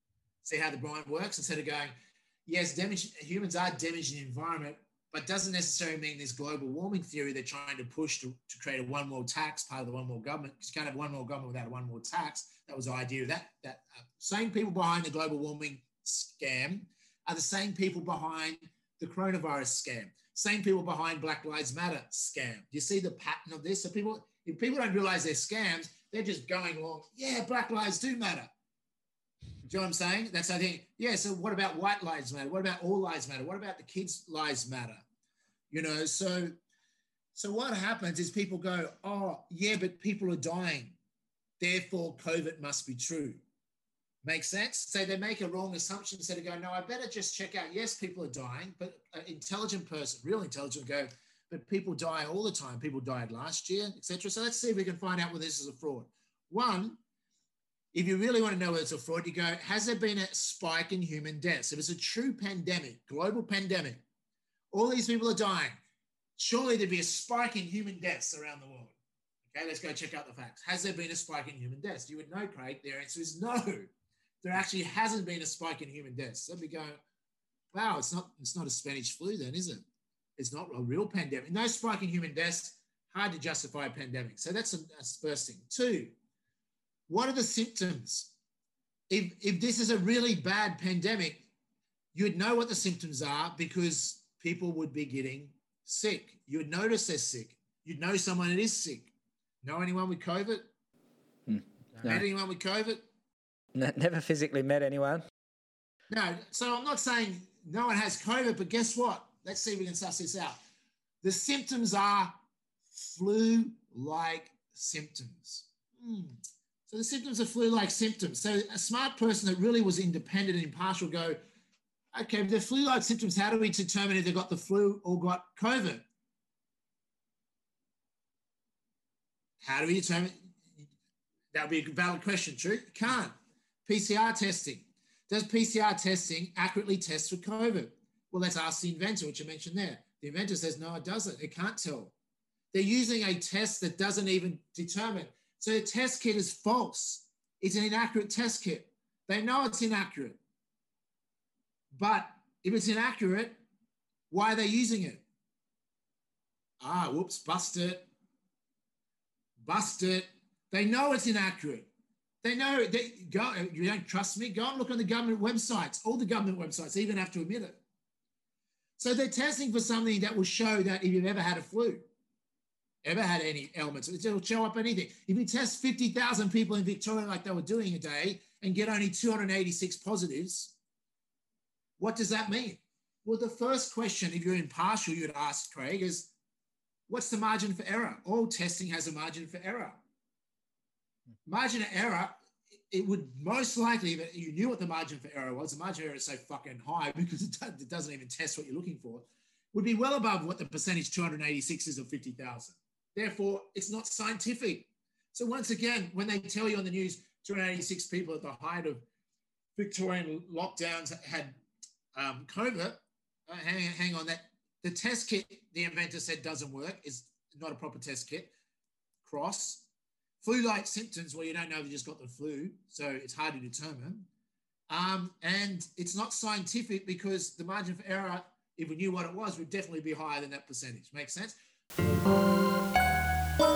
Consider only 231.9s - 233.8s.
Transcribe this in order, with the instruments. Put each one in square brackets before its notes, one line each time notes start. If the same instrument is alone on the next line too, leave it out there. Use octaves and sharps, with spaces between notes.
[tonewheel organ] F#2 A2 D3 [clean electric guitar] F3
[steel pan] G3 [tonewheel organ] C5 C6 F6
[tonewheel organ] D#2 [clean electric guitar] F#5 [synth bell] F#6 G#6
[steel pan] D#4 [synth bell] D5 B5 E6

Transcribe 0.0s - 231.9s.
See how the brain works? Instead of going, yes, damage, humans are damaging the environment, but doesn't necessarily mean this global warming theory they're trying to push to, to create a one world tax, part of the one world government, because you can't have one world government without a one world tax. That was the idea of that. That uh, same people behind the global warming scam are the same people behind the coronavirus scam, same people behind Black Lives Matter scam. Do you see the pattern of this? So people, if people don't realize they're scams, they're just going along, yeah, Black Lives do matter. Do you know what I'm saying? That's I think, yeah. So what about white lives matter? What about all lives matter? What about the kids' lives matter? You know, so so what happens is people go, oh yeah, but people are dying, therefore COVID must be true. Make sense? So they make a wrong assumption instead of going, no, I better just check out. Yes, people are dying, but an intelligent person, real intelligent, go, but people die all the time. People died last year, etc. So let's see if we can find out whether this is a fraud. One, if you really want to know whether it's a fraud, you go, has there been a spike in human deaths? If it's a true pandemic, global pandemic, all these people are dying, surely there'd be a spike in human deaths around the world. Okay, let's go check out the facts. Has there been a spike in human deaths? You would know, Craig. Their answer is no. There actually hasn't been a spike in human deaths. So we go, wow, it's not it's not a Spanish flu then, is it? It's not a real pandemic. No spike in human deaths. Hard to justify a pandemic. So that's, that's the first thing. Two, what are the symptoms? If, if this is a really bad pandemic, you'd know what the symptoms are because people would be getting sick. You would notice they're sick. You'd know someone that is sick. Know anyone with COVID? Hmm. No. Met anyone with COVID? No, never physically met anyone. No, so I'm not saying no one has COVID, but guess what? Let's see if we can suss this out. The symptoms are flu like symptoms. Hmm. So the symptoms are flu-like symptoms. So a smart person that really was independent and impartial go, okay, the flu-like symptoms, how do we determine if they've got the flu or got COVID? How do we determine? That would be a valid question, true? You can't. PCR testing. Does PCR testing accurately test for COVID? Well, let's ask the inventor, which I mentioned there. The inventor says, no, it doesn't. It can't tell. They're using a test that doesn't even determine so the test kit is false. It's an inaccurate test kit. They know it's inaccurate. But if it's inaccurate, why are they using it? Ah, whoops, bust it. Bust it. They know it's inaccurate. They know they go, you don't trust me? Go and look on the government websites. All the government websites even have to admit it. So they're testing for something that will show that if you've ever had a flu ever had any elements. It'll show up anything. If you test 50,000 people in Victoria like they were doing a day and get only 286 positives, what does that mean? Well, the first question, if you're impartial, you'd ask Craig is, what's the margin for error? All testing has a margin for error. Margin of error, it would most likely, if you knew what the margin for error was, the margin of error is so fucking high because it doesn't even test what you're looking for, would be well above what the percentage 286 is of 50,000. Therefore, it's not scientific. So once again, when they tell you on the news, 286 people at the height of Victorian lockdowns had um, COVID, uh, hang, hang on, that the test kit the inventor said doesn't work is not a proper test kit. Cross. Flu-like symptoms where you don't know you just got the flu, so it's hard to determine. Um, and it's not scientific because the margin for error, if we knew what it was, would definitely be higher than that percentage. Makes sense?